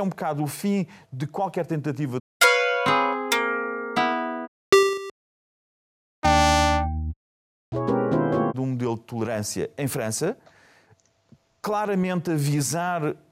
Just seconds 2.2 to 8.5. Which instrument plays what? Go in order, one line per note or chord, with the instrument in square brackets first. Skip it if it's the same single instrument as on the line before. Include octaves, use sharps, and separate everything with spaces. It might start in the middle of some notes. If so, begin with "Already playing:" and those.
[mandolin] B4 C#5 F5
[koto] C4 G#4
[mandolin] A#3
[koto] B3 E4
[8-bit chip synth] G4
[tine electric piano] D#2 [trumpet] D4 [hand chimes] G5
[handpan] B2 E4 G#4 C#5
G#3 C4 C#4 G4 A#4 B4
D#3 B3 C#4 E4 F4 C5
A3 A#3 F4 G4 C#5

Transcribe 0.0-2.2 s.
um bocado o fim de qualquer tentativa